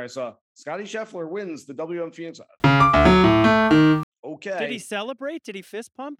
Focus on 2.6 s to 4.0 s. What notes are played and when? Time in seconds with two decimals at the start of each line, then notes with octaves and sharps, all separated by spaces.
2.64 C#3
2.80 D6
2.93 D2
3.05 F#3
3.24 A2
3.44 A3
3.71 D#3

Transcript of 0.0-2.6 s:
I saw Scottie Scheffler wins the WM Phoenix.